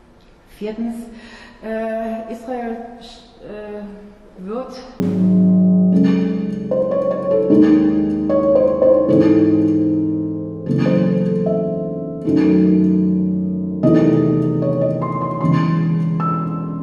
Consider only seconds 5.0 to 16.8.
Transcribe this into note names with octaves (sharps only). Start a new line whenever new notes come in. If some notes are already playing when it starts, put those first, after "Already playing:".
Already playing: G#1 G#2 F#3 C4 G#4
C#2 C#3 G#3 C#4 A4
C5
C#5
C#5
A4
D#2 D#3 G#3 D#4
C#5
C5
C5
G#2 E3 C4 A4
F#1 E2 C#3 A4
C5
A4
A4
E5
F#2 D#3 A3
E2 C3 D#3 A3 D#5
C#5
D#5
C6
C6
E1 E2 C#3 E3 C6
E6